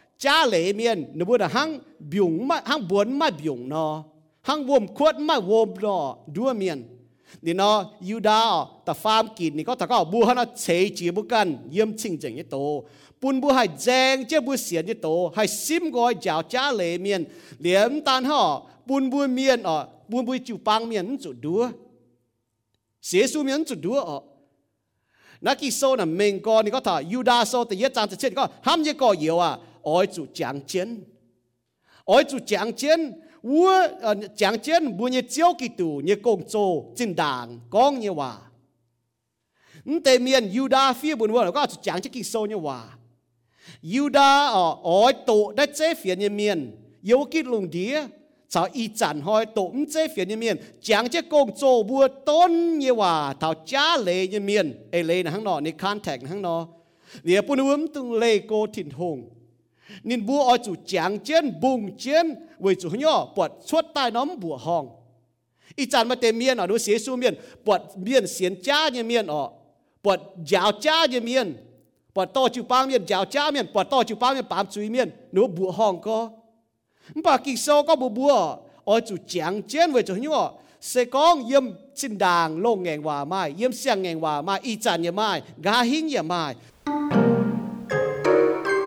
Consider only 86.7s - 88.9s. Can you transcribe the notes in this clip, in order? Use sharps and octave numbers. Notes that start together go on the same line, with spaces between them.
D4
C3 F3 G3 G#3 A#3 A#4
D3 G#4 C5 G#6
D#4 E4 F#4 A#4 C#5 D5
G4 C6 G6 C7